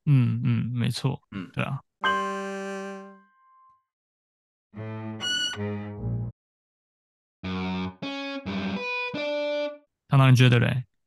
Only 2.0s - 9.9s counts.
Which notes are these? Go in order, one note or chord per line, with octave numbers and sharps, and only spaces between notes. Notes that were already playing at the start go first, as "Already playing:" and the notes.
G3 C6 G6 F#7
A2
F#6
G#2
A#1
F#2
C#4
F#2 G3
B4
D4 D5